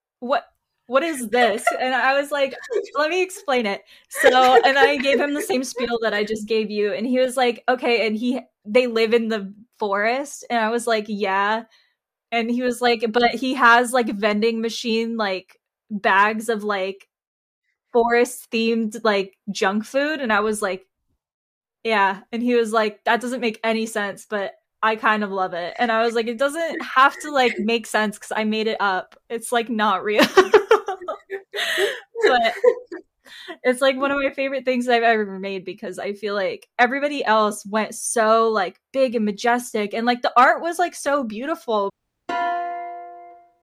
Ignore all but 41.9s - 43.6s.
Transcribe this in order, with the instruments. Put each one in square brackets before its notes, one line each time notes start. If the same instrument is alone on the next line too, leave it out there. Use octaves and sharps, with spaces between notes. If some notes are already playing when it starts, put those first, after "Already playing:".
[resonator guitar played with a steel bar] F4 B4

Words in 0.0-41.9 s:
"What? What is this?" And I was like, "Let me explain it." So, and I gave him the same spiel that I just gave you, and he was like, "Okay." And he they live in the forest. And i was like yeah. And he was like but he has like vending machine like bags of like forest themed like junk food. And i was like yeah. And he was like that doesn't make any sense but i kind of love it. And i was like it doesn't have to like make sense because i made it up. It's like not real. But it's like one of my favorite things I've ever made because I feel like everybody else went so like big and majestic and like the art was like so beautiful